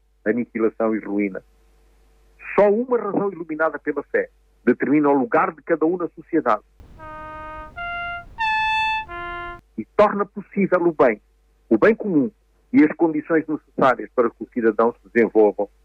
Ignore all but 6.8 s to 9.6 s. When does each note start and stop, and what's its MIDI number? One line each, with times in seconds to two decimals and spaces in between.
7.00 7.67 63
7.78 8.20 77
8.40 9.01 81
9.09 9.57 65